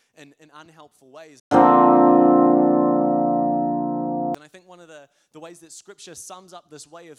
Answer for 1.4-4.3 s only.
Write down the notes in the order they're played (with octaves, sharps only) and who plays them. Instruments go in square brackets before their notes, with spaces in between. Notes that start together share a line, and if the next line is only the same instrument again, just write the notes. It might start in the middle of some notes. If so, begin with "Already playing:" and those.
[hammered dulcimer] D3 F3 A#3 C4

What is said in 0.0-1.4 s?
in, in, unhelpful ways.